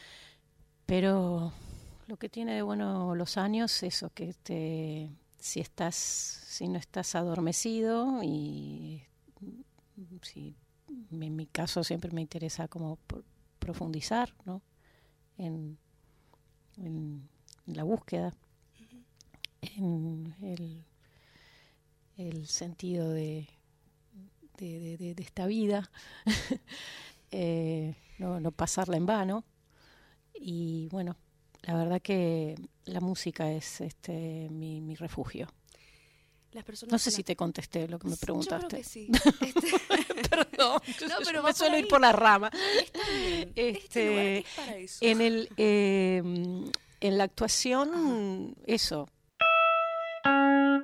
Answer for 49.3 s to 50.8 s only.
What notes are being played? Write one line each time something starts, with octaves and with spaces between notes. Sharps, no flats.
E5
C#4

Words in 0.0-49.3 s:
pero lo que tiene de bueno los años es eso que te si estás, si no estás adormecido y si en mi caso siempre me interesa como profundizar ¿no? en, la búsqueda, en el, sentido de, de, esta vida, eh, no, no pasarla en vano. Y bueno, la verdad que la música es este mi, mi refugio. no sé si te contesté lo que me preguntaste. Yo creo que sí. Este, Perdón, no, pero me suelo ir por la rama. Está bien. Este, este para eso. En el em, en la actuación, eso.